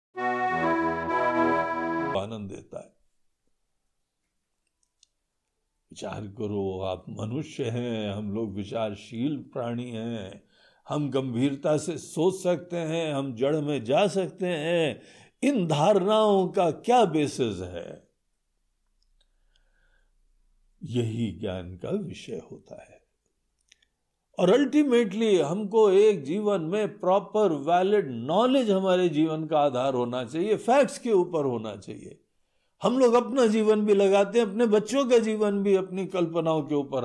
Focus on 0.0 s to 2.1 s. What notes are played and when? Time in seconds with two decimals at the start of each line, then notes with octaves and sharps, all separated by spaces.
0.16 B2 F#4
0.47 E2
0.62 E4
0.77 E2
1.07 B2 E4
1.37 E2
1.67 E2
1.98 C#3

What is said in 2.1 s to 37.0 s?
आनंद देता है। विचार करो, आप मनुष्य हैं, हम लोग विचारशील प्राणी हैं। हम गंभीरता से सोच सकते हैं, हम जड़ में जा सकते हैं। इन धारणाओं का क्या बेसिस है? यही ज्ञान का विषय होता है। और अल्टीमेटली हमको एक जीवन में प्रॉपर वैलिड नॉलेज हमारे जीवन का आधार होना चाहिए फैक्ट्स के ऊपर होना चाहिए। हम लोग अपना जीवन भी लगाते हैं, अपने बच्चों का जीवन भी, अपनी कल्पनाओं के ऊपर